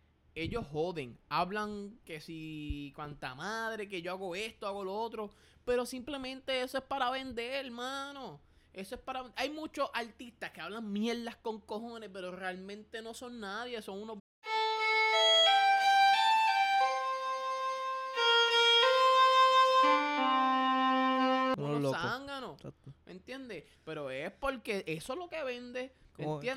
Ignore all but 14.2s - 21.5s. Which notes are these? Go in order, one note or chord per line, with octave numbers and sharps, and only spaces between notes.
A4
A4
E5
G5
G5
A5
G5
C5
A#4
A#4
C5
D4
C4
C4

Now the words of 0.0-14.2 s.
Ellos joden, hablan que si cuanta madre, que yo hago esto, hago lo otro, pero simplemente eso es para vender, hermano. Eso es para... Hay muchos artistas que hablan mierdas con cojones, pero realmente no son nadie, son unos